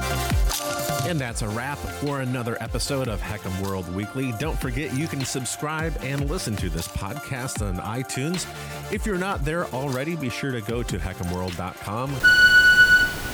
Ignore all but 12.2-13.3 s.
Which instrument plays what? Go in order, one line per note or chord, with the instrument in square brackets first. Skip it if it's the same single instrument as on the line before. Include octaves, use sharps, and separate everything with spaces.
[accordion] F#6